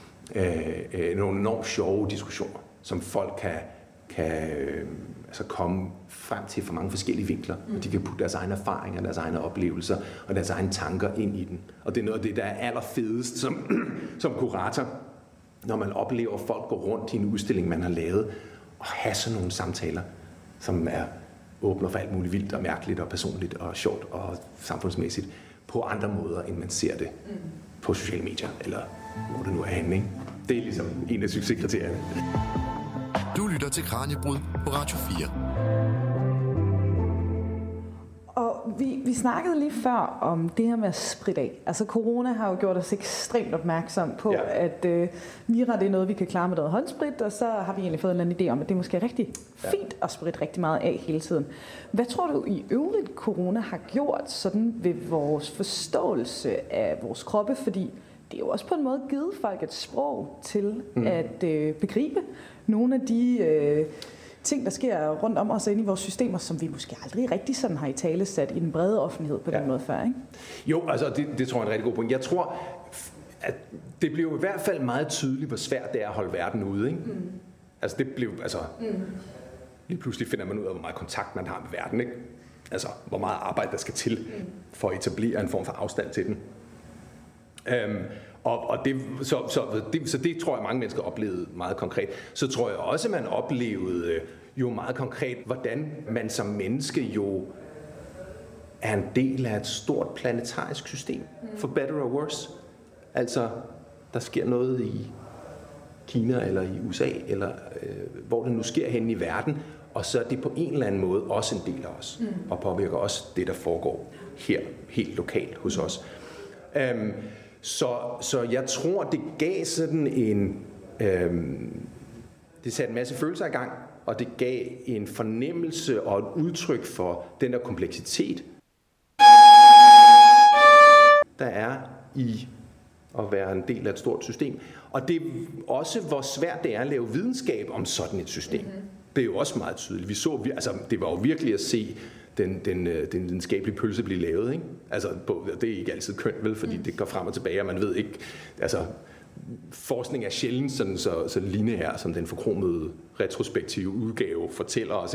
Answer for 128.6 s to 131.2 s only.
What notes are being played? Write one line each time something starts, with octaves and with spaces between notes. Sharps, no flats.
G#5
D5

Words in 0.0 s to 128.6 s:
øh, nogle enormt sjove diskussioner, som folk kan, kan øh, altså komme frem til fra mange forskellige vinkler. Mm. Og de kan putte deres egne erfaringer, deres egne oplevelser og deres egne tanker ind i den. Og det er noget af det, der er allerfedest som, som kurator, når man oplever, at folk går rundt i en udstilling, man har lavet, og have sådan nogle samtaler, som er åbner for alt muligt vildt og mærkeligt og personligt og sjovt og samfundsmæssigt på andre måder, end man ser det mm på sociale medier, eller hvor det nu er henne. Ikke? Det er ligesom en af succeskriterierne. Du lytter til Kranjebrud på Radio 4. Og vi, vi snakkede lige før om det her med at spritte af. Altså corona har jo gjort os ekstremt opmærksom på, ja. at øh, vira det er noget, vi kan klare med noget håndsprit, og så har vi egentlig fået en eller anden idé om, at det er måske rigtig ja. fint at spritte rigtig meget af hele tiden. Hvad tror du i øvrigt, corona har gjort sådan ved vores forståelse af vores kroppe? Fordi det er jo også på en måde givet folk et sprog til mm. at øh, begribe nogle af de... Øh, ting, der sker rundt om os inde i vores systemer, som vi måske aldrig rigtig sådan har i tale sat i den brede offentlighed på ja. den måde før, ikke? Jo, altså det, det tror jeg er en rigtig god point. Jeg tror, at det bliver i hvert fald meget tydeligt, hvor svært det er at holde verden ude, ikke? Mm. Altså det blev, altså... Mm. Lige pludselig finder man ud af, hvor meget kontakt man har med verden, ikke? Altså, hvor meget arbejde der skal til mm. for at etablere en form for afstand til den. Øhm, og, og det, så, så, det, så det tror jeg, mange mennesker oplevede meget konkret. Så tror jeg også, man oplevede jo meget konkret, hvordan man som menneske jo er en del af et stort planetarisk system, mm. for better or worse. Altså, der sker noget i Kina eller i USA, eller øh, hvor det nu sker hen i verden, og så er det på en eller anden måde også en del af os, mm. og påvirker også det, der foregår her, helt lokalt hos os. Um, så, så jeg tror, det gav sådan en... Øhm, det satte en masse følelser i gang, og det gav en fornemmelse og et udtryk for den der kompleksitet,